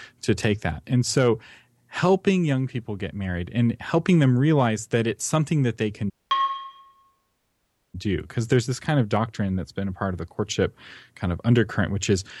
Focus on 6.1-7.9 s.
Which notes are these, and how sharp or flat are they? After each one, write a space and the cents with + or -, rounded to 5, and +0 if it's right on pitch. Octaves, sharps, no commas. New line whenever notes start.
C#6 -35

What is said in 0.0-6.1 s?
to take that. And so helping young people get married and helping them realize that it's something that they can